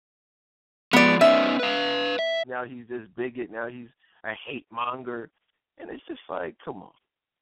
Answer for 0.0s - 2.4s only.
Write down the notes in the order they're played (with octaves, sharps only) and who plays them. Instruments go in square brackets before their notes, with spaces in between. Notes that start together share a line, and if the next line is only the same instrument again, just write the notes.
[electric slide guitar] F3 G#3 [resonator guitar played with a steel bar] B3 D5
[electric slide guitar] B3 C#4 D#4 [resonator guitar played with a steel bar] E5
[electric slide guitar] B4 F5
E5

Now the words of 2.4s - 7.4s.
Now he's this bigot. Now he's a hate monger, and it's just like, come on,